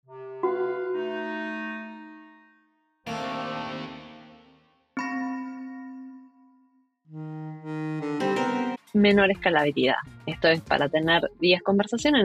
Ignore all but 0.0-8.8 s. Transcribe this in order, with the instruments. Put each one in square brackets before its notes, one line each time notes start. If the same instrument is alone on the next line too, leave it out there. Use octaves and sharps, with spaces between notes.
[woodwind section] C3
[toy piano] F#4 [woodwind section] B4 F5
[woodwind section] A3 D#4
[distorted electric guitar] D#2 [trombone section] A3 D4 [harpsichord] A#3 [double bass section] C4
[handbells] C4 B5 A#6
[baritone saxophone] D#3
D#3
D3
[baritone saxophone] G3 [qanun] C4
[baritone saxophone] B3 [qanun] A#4 C5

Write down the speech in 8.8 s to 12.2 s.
menor escalabilidad. Esto es para tener 10 conversaciones